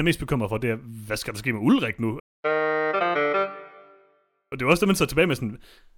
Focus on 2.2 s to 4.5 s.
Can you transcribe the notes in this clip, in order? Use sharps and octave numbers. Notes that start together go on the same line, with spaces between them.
D#3
G3
F3
D3
G3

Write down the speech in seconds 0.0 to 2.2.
er mest bekymret for, det er, hvad skal der ske med Ulrik nu?